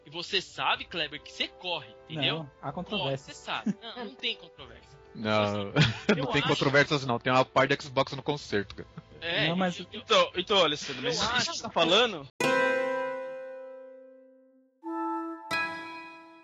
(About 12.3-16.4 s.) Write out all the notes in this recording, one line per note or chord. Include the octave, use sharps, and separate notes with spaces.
C4 B4
E4 A5
E4 G#5